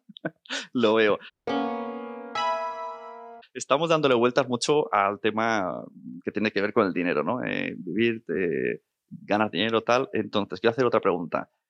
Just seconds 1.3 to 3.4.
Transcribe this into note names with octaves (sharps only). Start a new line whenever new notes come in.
A#3 B3 C#4
E5 G#5 B5